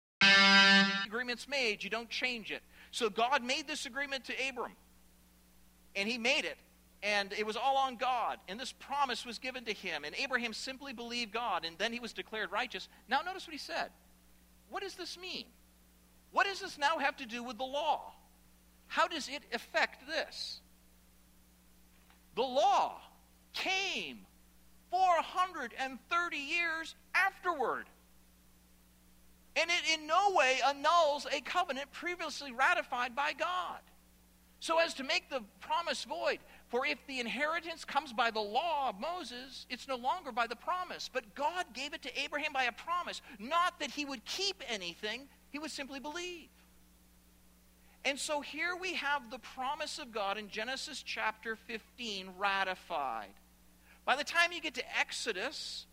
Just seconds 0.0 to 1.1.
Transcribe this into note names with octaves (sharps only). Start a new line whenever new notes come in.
G3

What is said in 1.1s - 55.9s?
agreement's made, you don't change it. So God made this agreement to Abram, and he made it and it was all on God. And this promise was given to him. And Abraham simply believed God, and then he was declared righteous. Now, notice what he said. What does this mean? What does this now have to do with the law? How does it affect this? The law came 430 years afterward. And it in no way annuls a covenant previously ratified by God so as to make the promise void. For if the inheritance comes by the law of Moses, it's no longer by the promise. But God gave it to Abraham by a promise, not that he would keep anything, he would simply believe. And so here we have the promise of God in Genesis chapter 15 ratified. By the time you get to Exodus